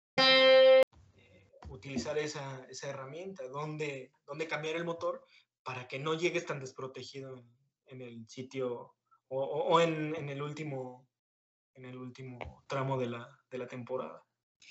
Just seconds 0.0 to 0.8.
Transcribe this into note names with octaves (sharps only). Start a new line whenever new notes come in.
C4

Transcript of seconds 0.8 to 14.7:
eh, utilizar esa, esa herramienta, dónde, dónde cambiar el motor para que no llegues tan desprotegido en, el sitio o, en, el último en el último tramo de la, de la temporada.